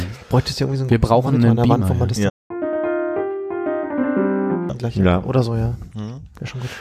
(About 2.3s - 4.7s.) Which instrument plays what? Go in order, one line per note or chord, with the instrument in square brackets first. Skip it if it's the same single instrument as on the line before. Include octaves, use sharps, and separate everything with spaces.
[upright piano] F4
D#4
D#4
F4
G4
F4
D#4
D#4
D4
C4
D4
G3
F3